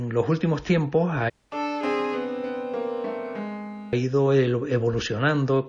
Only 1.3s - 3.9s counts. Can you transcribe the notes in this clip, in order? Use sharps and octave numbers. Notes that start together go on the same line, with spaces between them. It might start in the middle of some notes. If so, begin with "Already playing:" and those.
D4 A4
C4 G#4
B3
B3
A#3
A3
G#3